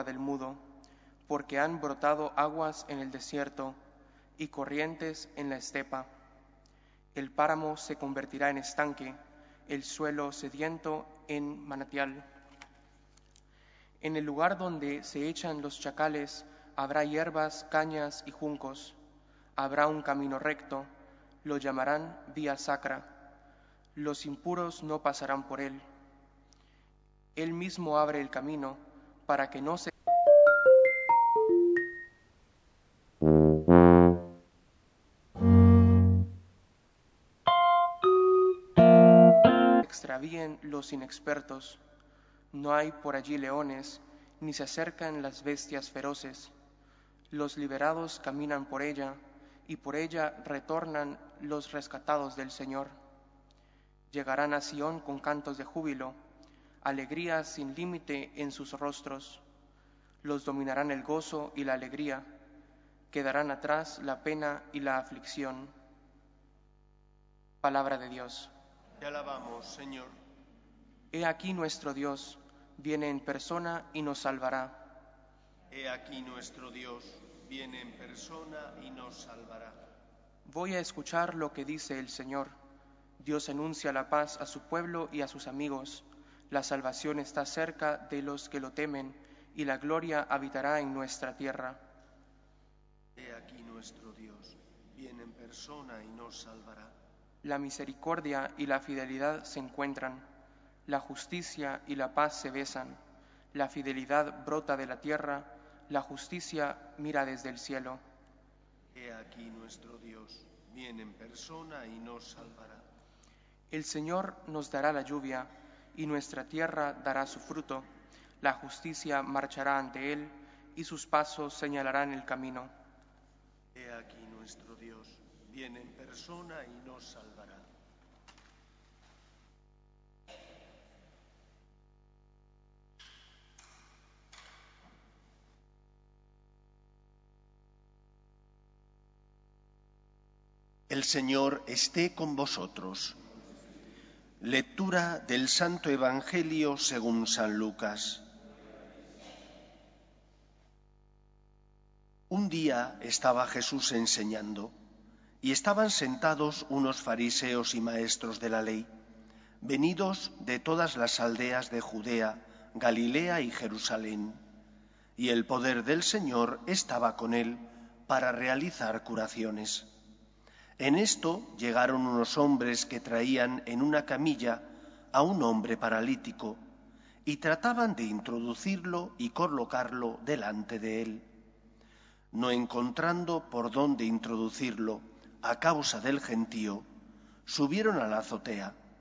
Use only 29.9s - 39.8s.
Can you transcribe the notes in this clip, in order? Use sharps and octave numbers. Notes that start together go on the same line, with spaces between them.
F5
D5
F6
C5
C7
A#5
A4
F4
A#6
D#2
F2
F#2 A#3
F5 C6
F#4 D#6
F3 A#3 E5
A#3 C4 F4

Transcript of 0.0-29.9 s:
del mudo porque han brotado aguas en el desierto y corrientes en la estepa. El páramo se convertirá en estanque, el suelo sediento en manatial. En el lugar donde se echan los chacales habrá hierbas, cañas y juncos. Habrá un camino recto, lo llamarán vía sacra. Los impuros no pasarán por él. Él mismo abre el camino para que no se